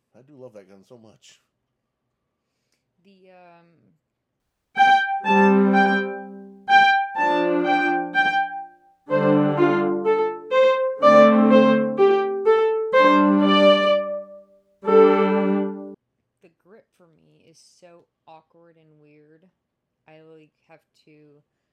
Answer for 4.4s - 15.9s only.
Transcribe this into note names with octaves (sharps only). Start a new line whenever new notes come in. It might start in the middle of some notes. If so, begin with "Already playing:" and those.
G5
G3 C4 A5
G5
G5
F3 D4 A5
G5
G5
D3 G3 D4 C5
F4
A4
C5
D3 A3 C4 D5
C5
G4
A4
G3 D4 C5
D5
G3 D4 A4